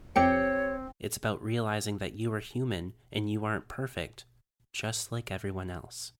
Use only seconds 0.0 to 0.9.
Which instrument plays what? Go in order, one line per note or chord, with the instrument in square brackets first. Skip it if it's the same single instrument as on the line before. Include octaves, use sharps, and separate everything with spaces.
[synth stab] F2 G4 C#7 [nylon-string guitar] C4 G5 [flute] C#5